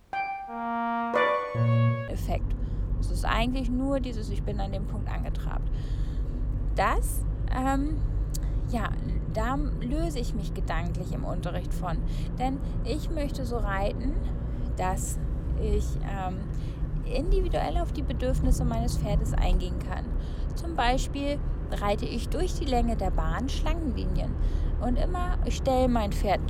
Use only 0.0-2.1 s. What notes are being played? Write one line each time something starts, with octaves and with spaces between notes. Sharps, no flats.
G5
A#3
B4 D5 C#6
A#2 C#5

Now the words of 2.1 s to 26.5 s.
Effekt. Es ist eigentlich nur dieses, ich bin an dem Punkt angetrabt. Das ähm, ja, da löse ich mich gedanklich im Unterricht von. Denn ich möchte so reiten, dass ich ähm, individuell auf die Bedürfnisse meines Pferdes eingehen kann. Zum Beispiel reite ich durch die Länge der Bahn Schlangenlinien. Und immer, ich stelle mein Pferd